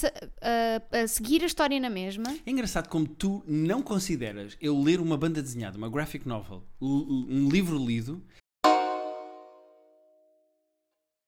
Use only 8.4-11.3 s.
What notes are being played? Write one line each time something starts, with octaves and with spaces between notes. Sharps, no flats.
D#4 F#4 A#4 C5 F#5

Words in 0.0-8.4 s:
a a- seguir a história na mesma. É engraçado como tu não consideras eu ler uma banda desenhada, uma graphic novel, um livro lido,